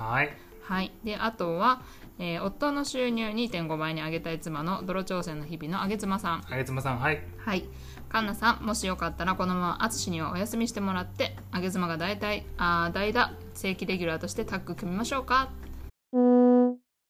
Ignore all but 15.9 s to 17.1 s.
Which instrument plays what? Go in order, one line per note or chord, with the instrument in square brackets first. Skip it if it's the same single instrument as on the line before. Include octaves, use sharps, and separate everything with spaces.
[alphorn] B3